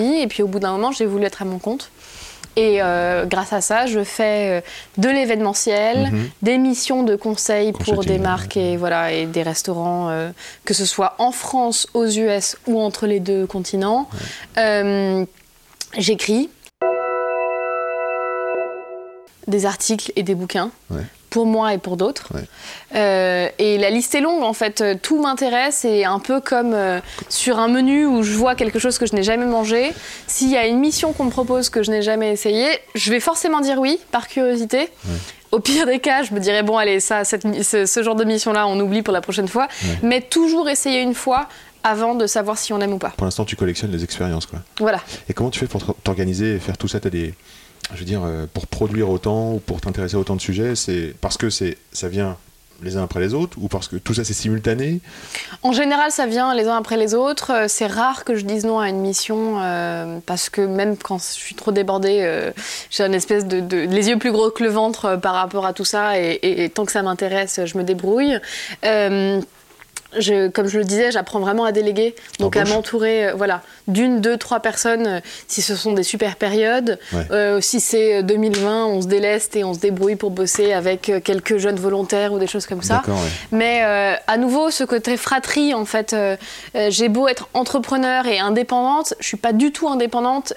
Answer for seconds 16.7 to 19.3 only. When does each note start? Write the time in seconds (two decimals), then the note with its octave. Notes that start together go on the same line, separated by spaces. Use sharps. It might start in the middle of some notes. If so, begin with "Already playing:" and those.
16.82 F#4 B4 E5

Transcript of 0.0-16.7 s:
Et puis au bout d'un moment, j'ai voulu être à mon compte. Et euh, grâce à ça, je fais euh, de l'événementiel, Mhm. des missions de conseil pour des marques et, voilà, et des restaurants, euh, que ce soit en France, aux US ou entre les deux continents. Euh, J'écris